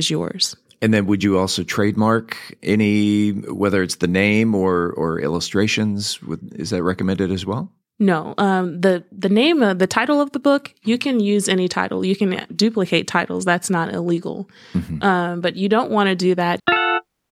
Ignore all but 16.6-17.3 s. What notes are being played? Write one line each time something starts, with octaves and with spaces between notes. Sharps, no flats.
F4 A4 F#5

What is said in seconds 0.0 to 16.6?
is yours. and then would you also trademark any whether it's the name or or illustrations? Would, is that recommended as well? No, um, the the name of the title of the book you can use any title. You can duplicate titles. That's not illegal. Um, but you don't want to do that.